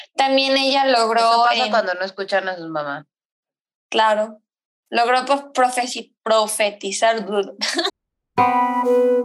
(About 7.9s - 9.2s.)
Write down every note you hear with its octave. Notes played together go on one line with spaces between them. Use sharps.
B3 C4 B5
B4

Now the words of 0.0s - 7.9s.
También ella logró. Eso pasa cuando no escuchan a sus mamás. Claro, logró profetizar